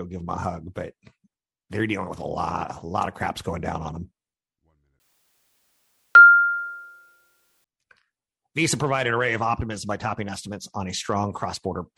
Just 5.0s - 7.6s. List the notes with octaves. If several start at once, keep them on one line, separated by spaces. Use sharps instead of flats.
F6